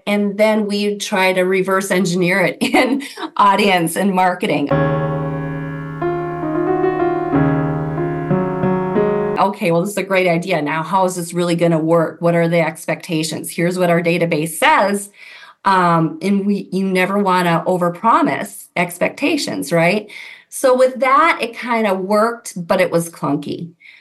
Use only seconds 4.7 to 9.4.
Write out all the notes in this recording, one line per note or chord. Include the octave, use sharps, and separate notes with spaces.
D#2 C#3 C#4
F4
D#4
F4
F#4
F#4
F4
D#2 C#3
F4
F#3
F#3
G#3